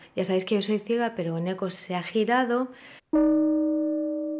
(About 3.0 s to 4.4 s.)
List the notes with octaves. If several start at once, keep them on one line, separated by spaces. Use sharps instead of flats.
D#4 D5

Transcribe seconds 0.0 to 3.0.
Ya sabéis que yo soy ciega, pero Neko se ha girado